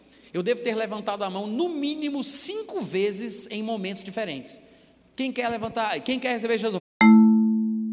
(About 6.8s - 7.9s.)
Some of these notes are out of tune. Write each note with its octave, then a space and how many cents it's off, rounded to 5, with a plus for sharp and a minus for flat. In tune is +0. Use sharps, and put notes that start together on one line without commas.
A3 +0 E4 +0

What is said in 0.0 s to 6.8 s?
Eu devo ter levantado a mão no mínimo cinco vezes em momentos diferentes. Quem quer levantar? Quem quer receber Jesus?